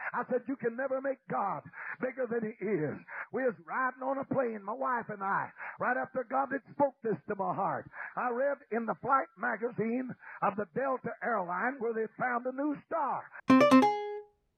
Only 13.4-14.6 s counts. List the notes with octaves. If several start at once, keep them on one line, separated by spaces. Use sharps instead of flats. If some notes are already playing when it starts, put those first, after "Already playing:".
C4
D5
C4
G#4